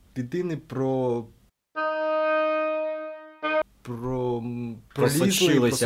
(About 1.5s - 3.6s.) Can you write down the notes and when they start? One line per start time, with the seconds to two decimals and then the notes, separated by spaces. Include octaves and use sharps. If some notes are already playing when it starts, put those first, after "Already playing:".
1.77 D#4
3.43 D#4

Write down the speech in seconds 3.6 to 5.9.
Про пролізли,